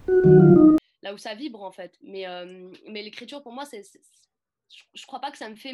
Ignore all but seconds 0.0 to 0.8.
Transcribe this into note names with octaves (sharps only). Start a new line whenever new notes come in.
F#4
D#3 F#3 F#4
F4
D#4